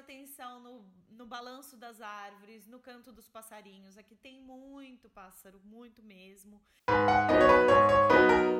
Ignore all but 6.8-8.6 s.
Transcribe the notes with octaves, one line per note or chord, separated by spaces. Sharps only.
G#2 B4
F#5
F#3 B3 D#4 D#5
C#5
B4
G#2 C#5
C#5
F#3 B3 D#4 B4
A#4